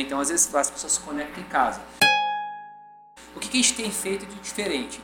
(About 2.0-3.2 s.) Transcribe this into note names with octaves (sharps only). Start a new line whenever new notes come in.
G#5